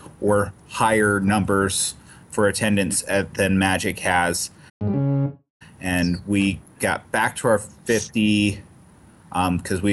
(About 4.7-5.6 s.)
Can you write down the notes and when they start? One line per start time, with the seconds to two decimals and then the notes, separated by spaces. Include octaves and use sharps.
4.81 G#2
4.87 G3
4.94 C#3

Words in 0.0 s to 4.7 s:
or higher numbers for attendance at, than Magic has.